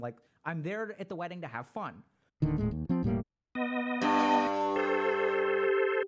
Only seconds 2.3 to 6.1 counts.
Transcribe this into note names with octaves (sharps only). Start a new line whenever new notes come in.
D1 D3 D#3
D#1 A2 G#3
D#2
F3 C4
E1 A2 G3 A#3
B3 D#5
G2
A4 C5